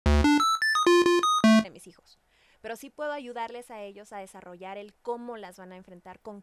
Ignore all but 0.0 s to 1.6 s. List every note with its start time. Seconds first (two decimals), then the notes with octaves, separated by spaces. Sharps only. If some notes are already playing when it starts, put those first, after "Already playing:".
0.06 D2
0.24 D4
0.40 E6
0.62 A6
0.75 D#6
0.87 F4
1.07 F4
1.23 D#6
1.44 A3